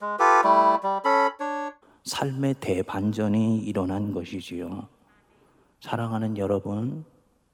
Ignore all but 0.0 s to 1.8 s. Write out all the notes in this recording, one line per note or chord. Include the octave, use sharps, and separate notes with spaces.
G#3
F4 G4 A4 B4
G3 A3 E4
G3
C#4 A4 B5
D4 C#5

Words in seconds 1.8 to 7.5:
삶의 대반전이 일어난 것이지요. 사랑하는 여러분,